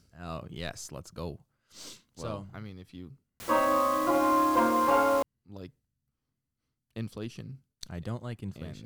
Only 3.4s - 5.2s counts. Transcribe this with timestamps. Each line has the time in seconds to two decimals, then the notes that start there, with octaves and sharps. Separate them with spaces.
3.48 C4 D#4 C#5 E5
4.07 C#4 F4
4.55 A#3 F4 C5
4.87 C#4 A4 F5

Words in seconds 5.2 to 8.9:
like inflation I don't like inflation.